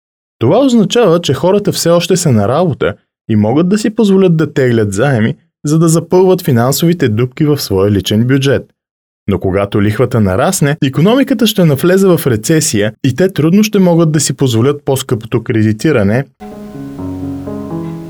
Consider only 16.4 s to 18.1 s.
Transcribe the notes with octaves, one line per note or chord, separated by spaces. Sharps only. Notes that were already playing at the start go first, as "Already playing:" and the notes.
Already playing: G#3 F#5
G#3
C#3
F#2
C#3
G#3
E3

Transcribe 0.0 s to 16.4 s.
Това означава, че хората все още са на работа и могат да си позволят да теглят заеми, за да запълват финансовите дупки в своя личен бюджет. Но когато лихвата нарасне, економиката ще навлезе в рецесия и те трудно ще могат да си позволят по-скъпото кредитиране,